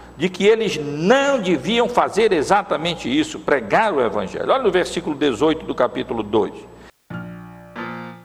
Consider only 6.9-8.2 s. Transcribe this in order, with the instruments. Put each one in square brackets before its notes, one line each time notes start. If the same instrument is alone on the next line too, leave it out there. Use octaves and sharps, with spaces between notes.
[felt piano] A#1 F6
[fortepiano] A#2 F3